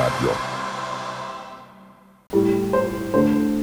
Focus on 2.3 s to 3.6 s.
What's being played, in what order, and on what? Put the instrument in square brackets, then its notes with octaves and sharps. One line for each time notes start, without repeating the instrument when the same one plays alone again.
[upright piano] A2 G3
C5
D3 A3 C5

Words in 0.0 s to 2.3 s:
Radyo